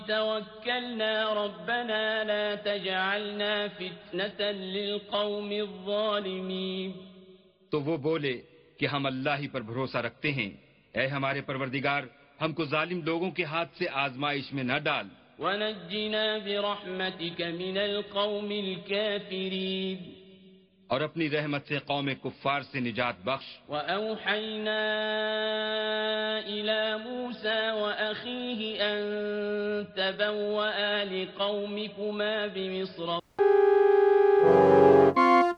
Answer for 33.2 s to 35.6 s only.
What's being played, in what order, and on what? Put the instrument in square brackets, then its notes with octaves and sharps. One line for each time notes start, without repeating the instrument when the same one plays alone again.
[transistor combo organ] G4 G#4
[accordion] F#2 C#3 E3
[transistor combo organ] C4 C6 C#6 [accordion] F4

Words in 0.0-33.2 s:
توكلنا ربنا لا تجعلنا فتنة للقوم الظالمين تو وہ بولے کہ ہم اللہ ہی پر بھروسہ رکھتے ہیں۔ اے ہمارے پروردگار ہم کو ظالم لوگوں کے ہاتھ سے آزمائش میں نہ ڈال۔ ونجنا برحمتك من القوم الكافرين. اور اپنی رحمت سے قوم کفار سے نجات بخش۔ وأوحينا إلى موسى وأخيه أن تبوأ لقومكما بمصر